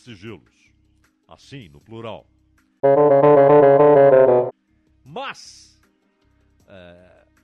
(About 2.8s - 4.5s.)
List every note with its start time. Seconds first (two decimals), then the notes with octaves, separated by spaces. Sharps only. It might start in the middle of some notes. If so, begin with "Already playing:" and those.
2.84 C#3
2.97 D3
3.10 C#3
3.23 D3
3.36 C#3
3.49 D3
3.62 C#3
3.80 D3
3.95 C#3
4.12 C3
4.28 B2